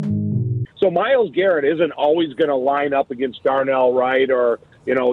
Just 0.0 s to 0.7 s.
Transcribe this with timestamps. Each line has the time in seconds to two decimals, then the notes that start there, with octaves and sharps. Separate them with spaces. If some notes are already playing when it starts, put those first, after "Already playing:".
Already playing: D#3 G#3
0.10 G#2
0.32 B2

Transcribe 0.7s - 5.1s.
So Myles Garrett isn't always going to line up against Darnell Wright or you know